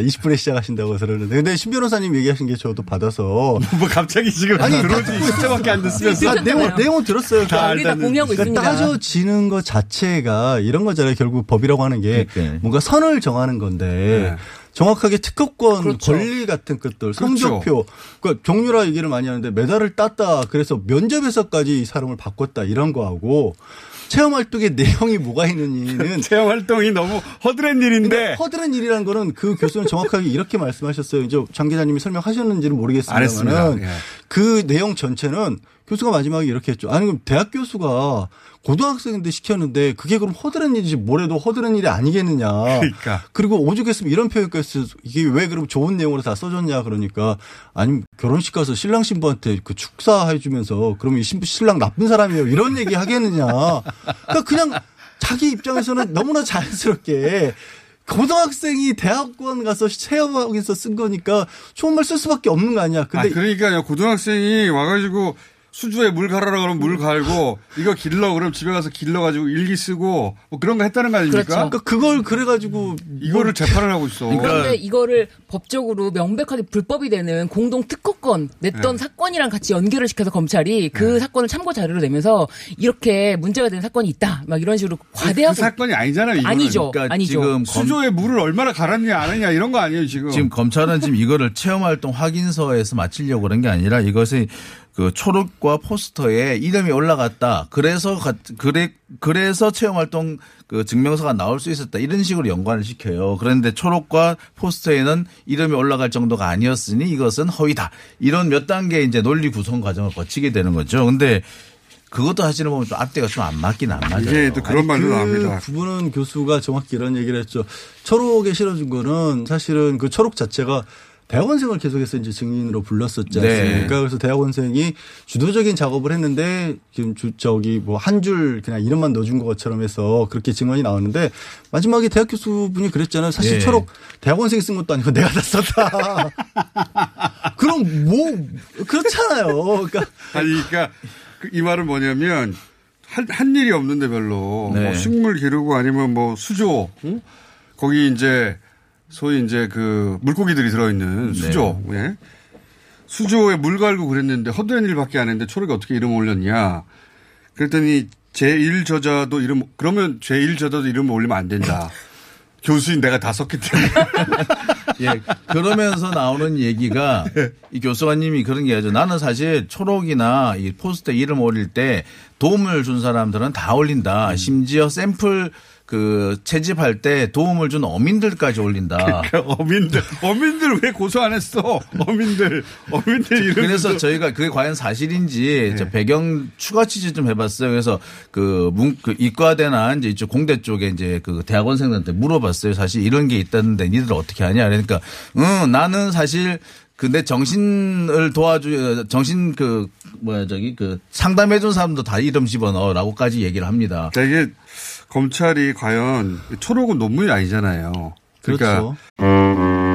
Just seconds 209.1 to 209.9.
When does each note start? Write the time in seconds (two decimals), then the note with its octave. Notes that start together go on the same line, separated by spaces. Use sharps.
209.21 G2
209.59 F#2